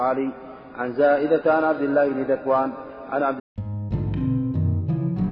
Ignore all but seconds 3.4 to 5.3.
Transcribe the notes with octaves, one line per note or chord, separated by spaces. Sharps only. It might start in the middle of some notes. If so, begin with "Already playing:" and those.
G#2
A#1 G#2 D3 F3
B2 C4
F#2 A#2 D#3
C#3 E3 F3
D#1 G2 A#2 F#3